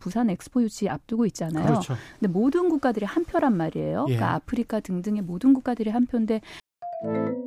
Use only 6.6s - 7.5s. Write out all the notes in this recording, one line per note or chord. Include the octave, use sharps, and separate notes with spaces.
F5
E5
A2 E3 A3 E4 A4 D5
C4 C5
B3 B4